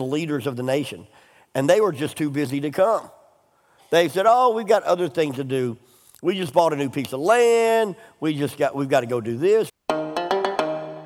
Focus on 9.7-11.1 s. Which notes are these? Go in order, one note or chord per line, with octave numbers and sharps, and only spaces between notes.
D#3
F3
G3
G3
D#3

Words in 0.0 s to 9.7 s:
leaders of the nation. And they were just too busy to come. They said, Oh, we've got other things to do. We just bought a new piece of land. We just got, we've got to go do this.